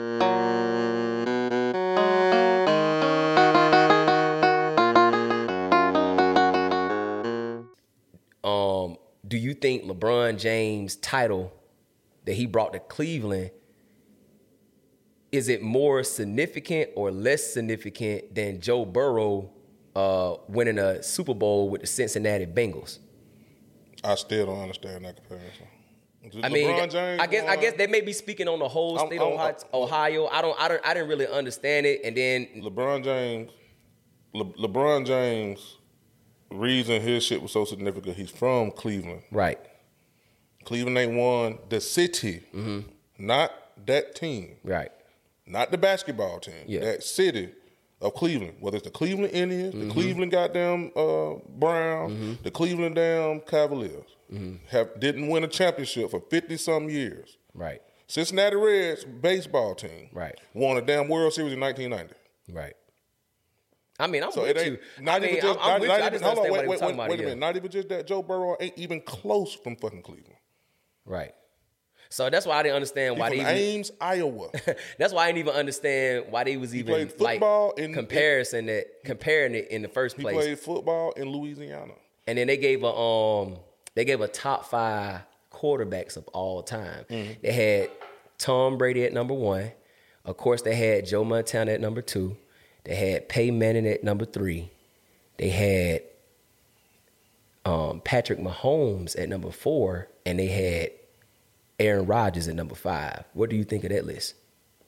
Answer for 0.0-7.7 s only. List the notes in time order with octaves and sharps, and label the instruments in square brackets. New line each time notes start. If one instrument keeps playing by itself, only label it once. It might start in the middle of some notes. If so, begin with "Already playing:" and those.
Already playing: [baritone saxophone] A#2
[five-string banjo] F#3
[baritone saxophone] B2
B2
F#3
[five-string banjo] G#3
A#3
[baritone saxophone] D#3 [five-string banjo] G#3
[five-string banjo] C#4
F#4
F4
F#4
G#4
F#4
F#4
[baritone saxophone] A#2 [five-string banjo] F4
[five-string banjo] F4
G#4
G#4
[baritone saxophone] F#2 [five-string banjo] F#4
[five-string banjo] F4
D#4
F#4
F#4
F#4
F#4
[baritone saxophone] G#2
A#2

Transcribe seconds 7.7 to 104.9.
um, do you think LeBron James title that he brought to Cleveland is it more significant or less significant than Joe Burrow uh, winning a Super Bowl with the Cincinnati Bengals? I still don't understand that comparison. I mean, I guess I guess they may be speaking on the whole state of Ohio, Ohio. I don't, I don't, I didn't really understand it. And then LeBron James, Le, LeBron James, reason his shit was so significant. He's from Cleveland, right? Cleveland ain't won the city, mm-hmm. not that team, right? Not the basketball team, yeah. that city of Cleveland. Whether it's the Cleveland Indians, mm-hmm. the Cleveland goddamn uh, Browns, mm-hmm. the Cleveland damn Cavaliers, mm-hmm. have didn't win a championship for fifty some years, right? Cincinnati Reds baseball team, right, won a damn World Series in nineteen ninety, right. I mean, I'm so with you. Not I mean, even just, I'm not, not even, hold on, wait, wait, wait, wait a minute. Not even just that. Joe Burrow ain't even close from fucking Cleveland. Right. So that's why I didn't understand he why they even, Ames, Iowa. that's why I didn't even understand why they was even like in, comparison in, that comparing it in the first place. He played football in Louisiana. And then they gave a um they gave a top five quarterbacks of all time. Mm-hmm. They had Tom Brady at number one. Of course, they had Joe Montana at number two. They had Peyton Manning at number three. They had um, Patrick Mahomes at number four, and they had Aaron Rodgers at number five. What do you think of that list?